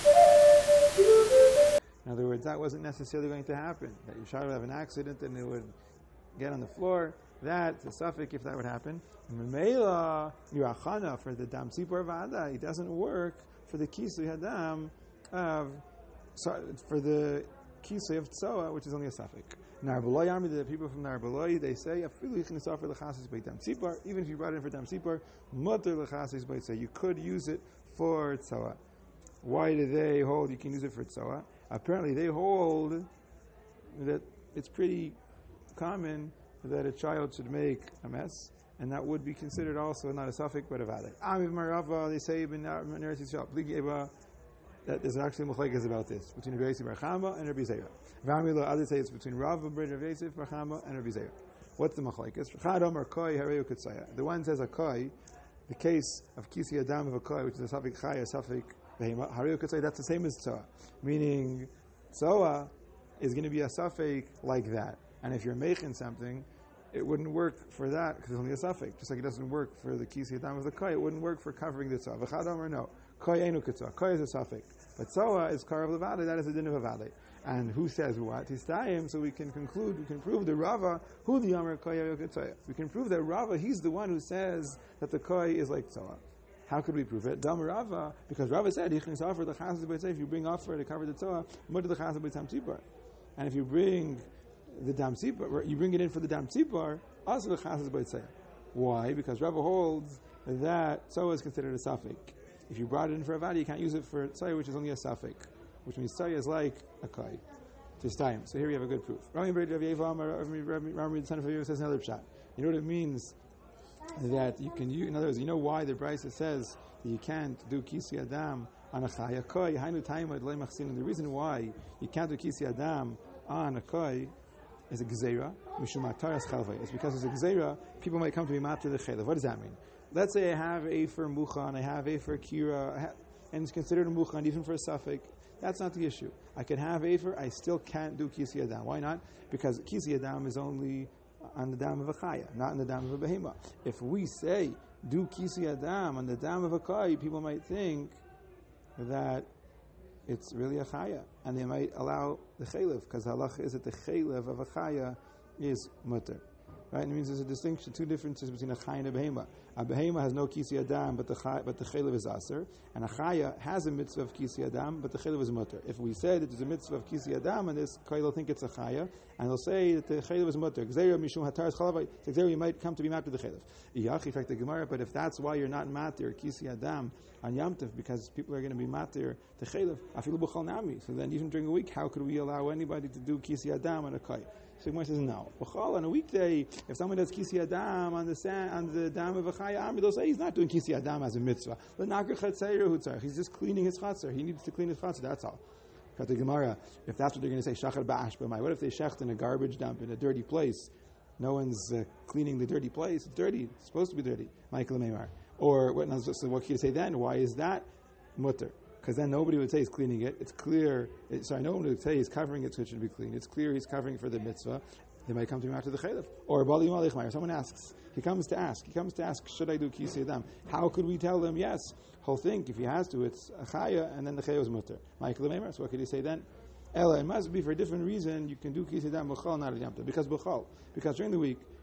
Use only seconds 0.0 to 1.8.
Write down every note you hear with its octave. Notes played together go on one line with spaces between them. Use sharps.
D5
F5
D5
G4
A4
C5
D5